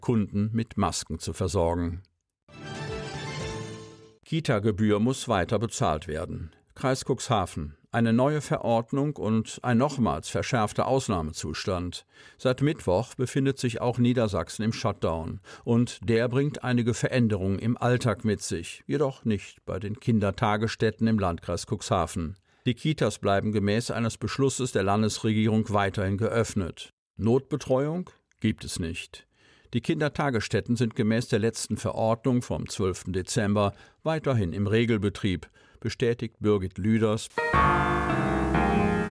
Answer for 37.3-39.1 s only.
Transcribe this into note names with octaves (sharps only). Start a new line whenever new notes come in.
A#4 D#5
G1 C#2 C#3 F4 A5 C#6 D#6
C2 D#3 G#3 E4
D#2 F3 G#3
G#1 F2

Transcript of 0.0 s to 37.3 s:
Kunden mit Masken zu versorgen. Kita-Gebühr muss weiter bezahlt werden. Kreis Cuxhaven. Eine neue Verordnung und ein nochmals verschärfter Ausnahmezustand. Seit Mittwoch befindet sich auch Niedersachsen im Shutdown. Und der bringt einige Veränderungen im Alltag mit sich. Jedoch nicht bei den Kindertagesstätten im Landkreis Cuxhaven. Die Kitas bleiben gemäß eines Beschlusses der Landesregierung weiterhin geöffnet. Notbetreuung gibt es nicht. Die Kindertagesstätten sind gemäß der letzten Verordnung vom 12. Dezember weiterhin im Regelbetrieb, bestätigt Birgit Lüders,